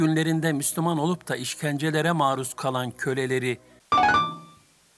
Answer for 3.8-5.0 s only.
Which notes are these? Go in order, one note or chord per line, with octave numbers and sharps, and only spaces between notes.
D6
F#5
G#5
F#6
D6